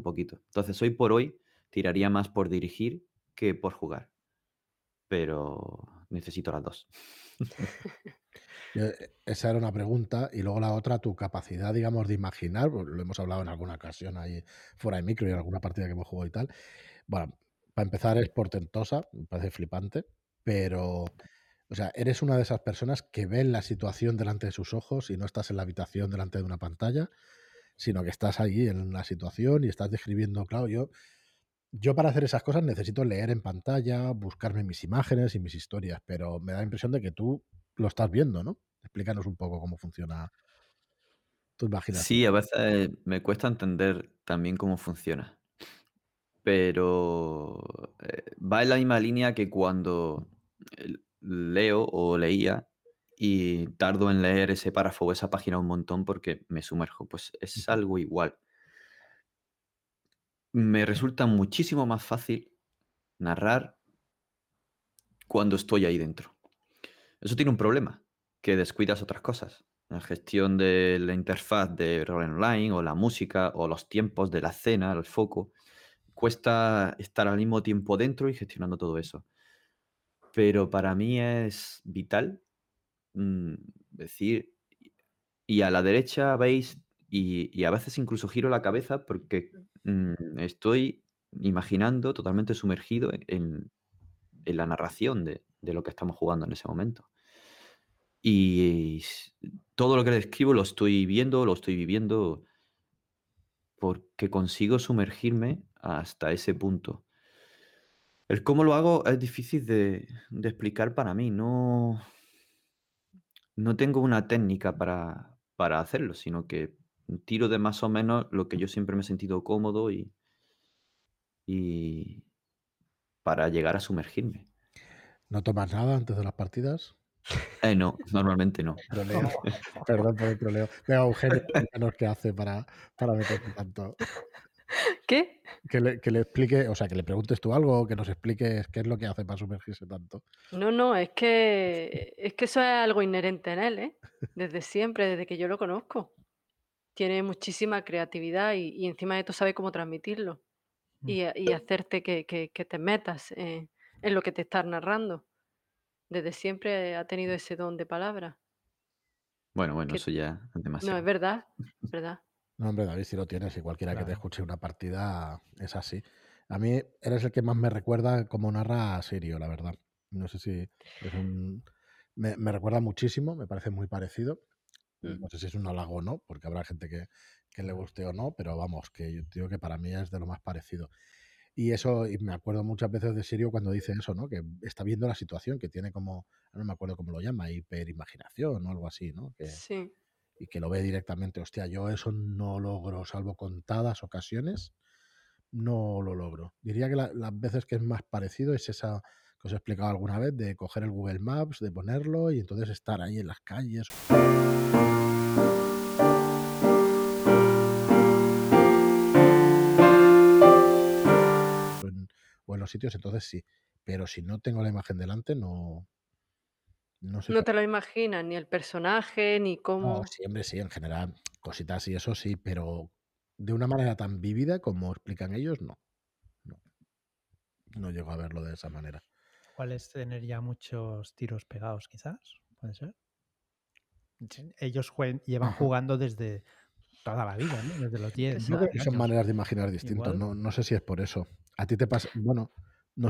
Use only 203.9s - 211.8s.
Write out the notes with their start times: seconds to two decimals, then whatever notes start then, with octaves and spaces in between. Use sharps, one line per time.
204.10 C3 A#3 F4 A#4 D5
204.73 A#2 A#3 D4 F4
205.36 G3 A#3 D4
205.99 D3 A#3 D4 G4 D5
206.62 G3 A#3 D4 G4
207.25 A#2 G3 D4 A#4
207.88 A#2 G3 A#3
208.51 F3 A#3 G4
209.14 D3 F3 C4
209.78 F3 D4 F4 C5
210.41 F3 C4 G4 D5
211.05 D3 G3 D4 A#4